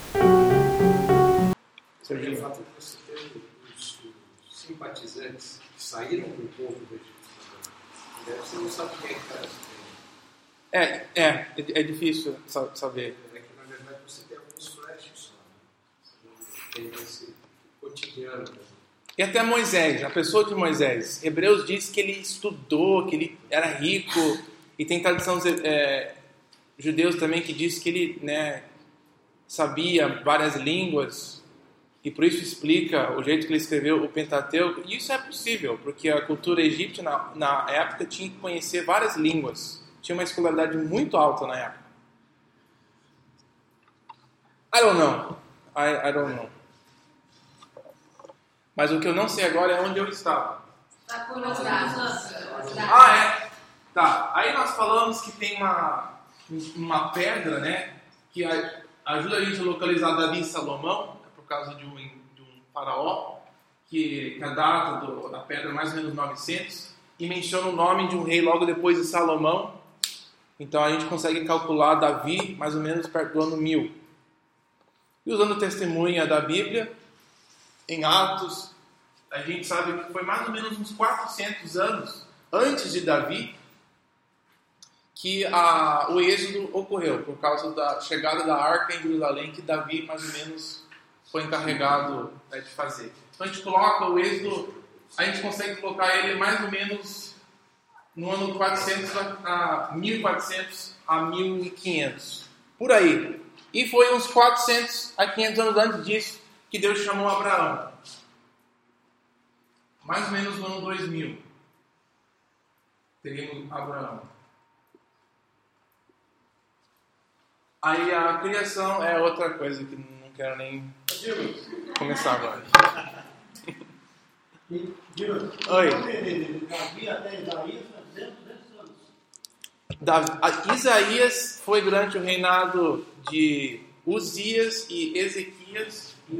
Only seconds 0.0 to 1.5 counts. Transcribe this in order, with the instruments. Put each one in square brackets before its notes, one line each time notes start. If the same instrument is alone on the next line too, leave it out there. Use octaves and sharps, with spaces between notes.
[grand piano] G4
B2 F#3 F#4
C#2 G4
C#3 F#3 G4
C#2 F#4
F#3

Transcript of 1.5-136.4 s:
Serginho. O fato de você ter os simpatizantes que saíram do povo do Egito, você não sabe quem é que está é, é, é difícil saber. É que na verdade você tem alguns flashes só. Né? Tem esse cotidiano. E até Moisés, a pessoa de Moisés. Hebreus diz que ele estudou, que ele era rico, e tem tradição é, judeus também que diz que ele né, sabia várias línguas, e por isso explica o jeito que ele escreveu o Pentateuco. E isso é possível, porque a cultura egípcia na, na época tinha que conhecer várias línguas, tinha uma escolaridade muito alta na época. I don't know. I, I don't know. Mas o que eu não sei agora é onde eu estava. Tá curiosidade. Ah, é. Tá. Aí nós falamos que tem uma, uma pedra, né? Que ajuda a gente a localizar Davi e Salomão, é por causa de um, de um faraó, que, que a data do, da pedra é mais ou menos 900, e menciona o nome de um rei logo depois de Salomão. Então a gente consegue calcular Davi mais ou menos perto do ano 1000. E usando testemunha da Bíblia, em Atos, a gente sabe que foi mais ou menos uns 400 anos antes de Davi que a, o êxodo ocorreu, por causa da chegada da arca em Jerusalém, que Davi mais ou menos foi encarregado né, de fazer. Então a gente coloca o êxodo, a gente consegue colocar ele mais ou menos no ano 400 a, a 1400 a 1500, por aí. E foi uns 400 a 500 anos antes disso que Deus chamou Abraão. Mais ou menos no ano 2000. Teríamos Abraão. Aí a criação é outra coisa que não quero nem começar agora. Oi. Davi até Isaías, 200, 200 anos. Isaías foi durante o reinado de Uzias e Ezequias. E